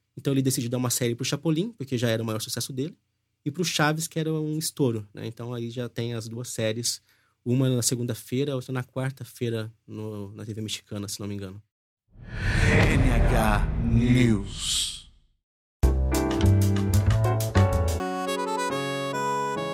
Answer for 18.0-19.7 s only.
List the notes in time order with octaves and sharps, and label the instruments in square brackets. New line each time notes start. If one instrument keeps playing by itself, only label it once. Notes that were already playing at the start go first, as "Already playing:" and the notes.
Already playing: [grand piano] F#3 C#4 [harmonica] F#4
[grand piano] G#4 [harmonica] C#5
[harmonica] B4
A4
B4
[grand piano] C#3 [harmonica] C#5
[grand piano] G#3 [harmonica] B4
[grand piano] E3 [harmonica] C#5